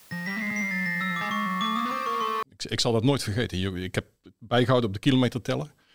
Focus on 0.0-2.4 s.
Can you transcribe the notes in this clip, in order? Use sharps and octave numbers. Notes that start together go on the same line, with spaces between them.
F3 A#6
G3 B6
A3
G#3 C7
G#3
G3 C7
F#3 A6
F3 A#6
F#3 E6
F3
G#3 D6
G#3 C#6
F#3
A3 D6
A#3 D#6
B3
C4 D6
A#3 C#6
A3 C6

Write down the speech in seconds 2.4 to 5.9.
Ik, zal dat nooit vergeten. Ik heb bijgehouden op de kilometerteller.